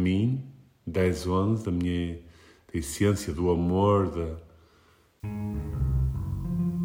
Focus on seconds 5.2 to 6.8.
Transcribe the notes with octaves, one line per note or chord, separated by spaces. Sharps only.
G#2
D2
C2
F#1
F3
F3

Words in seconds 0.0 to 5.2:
mim, 10, 11, da minha da essência, do amor, da,